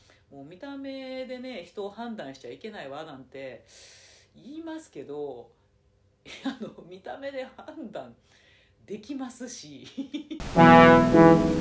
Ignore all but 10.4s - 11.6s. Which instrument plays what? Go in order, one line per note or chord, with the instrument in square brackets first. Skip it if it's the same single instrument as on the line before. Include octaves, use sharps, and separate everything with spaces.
[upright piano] E1 E2 B2 F#3 [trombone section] E3
[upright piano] F#2 D#3 G#3 B3 [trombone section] E3